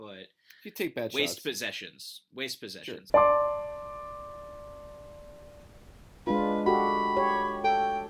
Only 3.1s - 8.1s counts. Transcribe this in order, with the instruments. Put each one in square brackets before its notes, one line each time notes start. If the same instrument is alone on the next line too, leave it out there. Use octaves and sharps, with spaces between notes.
[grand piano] D5 A5 C6 D6
[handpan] G#3 D4 F4 [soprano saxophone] B4
[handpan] F#4 G4 A4 [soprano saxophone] B5
[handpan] G4 C#5
[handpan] A4 [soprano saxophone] G5